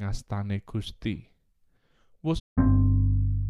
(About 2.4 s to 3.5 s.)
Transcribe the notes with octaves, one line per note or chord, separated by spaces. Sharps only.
G1 G2 C4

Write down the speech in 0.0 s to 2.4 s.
ngastane Gusti. Wis